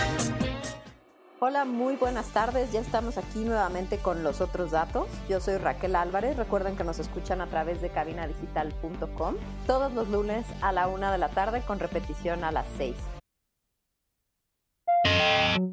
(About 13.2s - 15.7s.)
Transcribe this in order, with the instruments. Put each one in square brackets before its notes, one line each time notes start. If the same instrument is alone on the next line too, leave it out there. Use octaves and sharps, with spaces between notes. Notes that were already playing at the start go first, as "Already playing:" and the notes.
[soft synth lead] F5
[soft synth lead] F#2 [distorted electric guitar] A4 D#5
[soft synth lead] G5
F#3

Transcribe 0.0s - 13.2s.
Hola, muy buenas tardes. Ya estamos aquí nuevamente con los otros datos. Yo soy Raquel Álvarez. Recuerden que nos escuchan a través de cabinadigital.com todos los lunes a la una de la tarde con repetición a las seis.